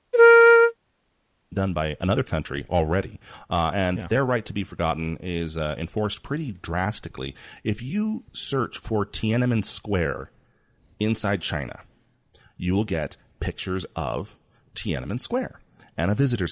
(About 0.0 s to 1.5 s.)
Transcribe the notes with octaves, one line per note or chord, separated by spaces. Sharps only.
B4
A#4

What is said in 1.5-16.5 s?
done by another country already, uh, and Yeah. their right to be forgotten is uh, enforced pretty drastically. If you search for Tiananmen Square inside China, you will get pictures of Tiananmen Square and a visitor's